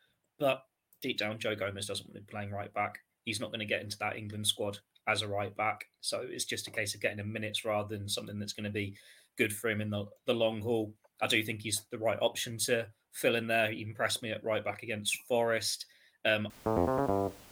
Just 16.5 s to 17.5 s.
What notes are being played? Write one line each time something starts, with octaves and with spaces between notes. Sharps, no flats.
A2
F2
C3
C#3
G2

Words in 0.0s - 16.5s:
But deep down, Joe Gomez doesn't want him playing right back. He's not going to get into that England squad as a right back. So it's just a case of getting him minutes rather than something that's going to be good for him in the, the long haul. I do think he's the right option to fill in there. He impressed me at right back against Forest. Um,